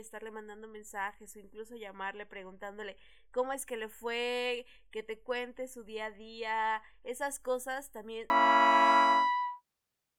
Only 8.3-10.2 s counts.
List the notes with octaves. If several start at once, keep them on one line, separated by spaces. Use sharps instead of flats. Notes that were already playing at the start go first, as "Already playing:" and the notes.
Already playing: A#3 C#4 E4 B5